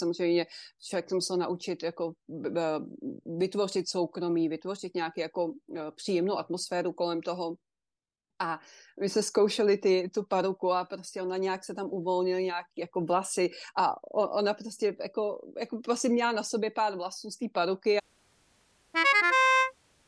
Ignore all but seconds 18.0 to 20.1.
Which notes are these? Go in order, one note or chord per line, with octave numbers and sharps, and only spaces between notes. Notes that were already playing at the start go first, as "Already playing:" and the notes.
E4
C#5
G#4
F4
C5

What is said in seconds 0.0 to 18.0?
Samozřejmě člověk se musel naučit jako vytvořit soukromí, vytvořit nějaký jako uh, příjemnou atmosféru kolem toho a my jsme zkoušeli ty, tu paruku a prostě ona nějak se tam uvolnil nějak jako vlasy a ona prostě jako, jako prostě měla na sobě pár vlasů z té paruky